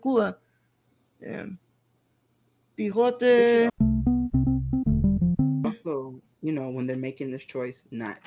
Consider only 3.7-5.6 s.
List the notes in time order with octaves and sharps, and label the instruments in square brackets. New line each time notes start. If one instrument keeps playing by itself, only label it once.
[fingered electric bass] C2 C3 A3
B3
C2 C3 C4
C4
C4
E1 E2 D3 A3
G3
F3
D3 C4